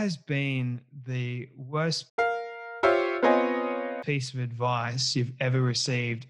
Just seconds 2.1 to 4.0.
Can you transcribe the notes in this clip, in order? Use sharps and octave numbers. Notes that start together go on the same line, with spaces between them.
A#4 F5
F4 G4 C5 C#5 E5 F5
B3 C4 F4 C#5 D#5 G#5